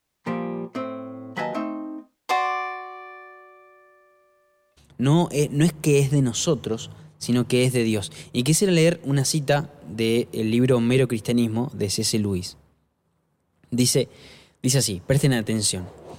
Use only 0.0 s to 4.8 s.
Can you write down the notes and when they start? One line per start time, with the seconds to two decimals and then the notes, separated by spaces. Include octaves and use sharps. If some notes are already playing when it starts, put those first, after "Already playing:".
0.26 A#2 F3 G3 A#3
0.75 A2 C4
1.37 D#2 F#3 B4 D#5 G#5 A5
1.54 A3 C4 D#4
2.29 F#4 D5 C6